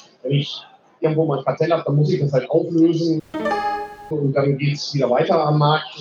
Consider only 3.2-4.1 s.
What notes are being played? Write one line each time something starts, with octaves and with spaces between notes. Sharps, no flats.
D#4
A3
D5
G#4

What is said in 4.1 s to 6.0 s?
und dann geht es wieder weiter am Markt